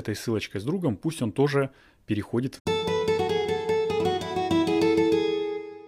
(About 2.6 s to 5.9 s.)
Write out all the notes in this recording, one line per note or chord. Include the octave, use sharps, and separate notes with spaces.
A4
B4
A4
F#4
G#4
A4
A4
G#4
E4
F#4
E4
F#4
E4
G#4
A4
A4
G#4